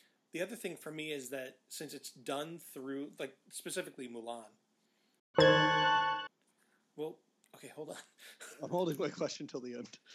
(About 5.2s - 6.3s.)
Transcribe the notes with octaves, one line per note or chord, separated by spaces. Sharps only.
D#3 C5 A5 C#6 F#6 G#6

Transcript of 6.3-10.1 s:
Well, okay, hold on. I'm holding my question till the end.